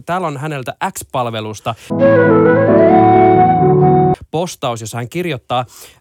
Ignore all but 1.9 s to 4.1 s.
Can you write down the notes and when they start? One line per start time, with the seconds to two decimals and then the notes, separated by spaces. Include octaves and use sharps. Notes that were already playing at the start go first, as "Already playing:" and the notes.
Already playing: A2 E3 G#3 B3 E4
2.00 A2 C#5
2.16 B4
2.23 E3 G#3 B3 E4
2.30 A4
2.45 A2 B4
2.56 C#5
2.67 F#3 A3 E4 D5
2.79 E5
2.89 A2 F#5
3.12 F#3 A3 E4
3.34 E2
3.57 D3 F#3
3.80 E2 F#5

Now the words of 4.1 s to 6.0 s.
postaus, jossa hän kirjoittaa